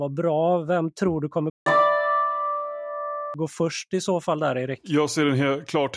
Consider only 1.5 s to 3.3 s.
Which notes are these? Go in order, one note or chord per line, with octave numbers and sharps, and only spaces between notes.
D5 E5 B5 D6